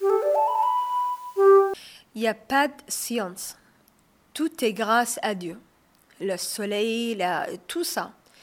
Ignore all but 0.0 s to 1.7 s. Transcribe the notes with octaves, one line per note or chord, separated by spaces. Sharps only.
G4
A4
D5
A5
B5
A5
B5
G4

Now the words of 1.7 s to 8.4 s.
il n'y a pas de science. Tout est grâce à Dieu. Le soleil, la- tout ça.